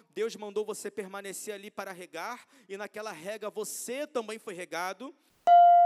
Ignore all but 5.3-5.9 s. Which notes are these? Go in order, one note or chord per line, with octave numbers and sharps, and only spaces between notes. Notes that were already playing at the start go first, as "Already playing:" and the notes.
F5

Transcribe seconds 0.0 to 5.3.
Deus mandou você permanecer ali para regar e naquela rega você também foi regado.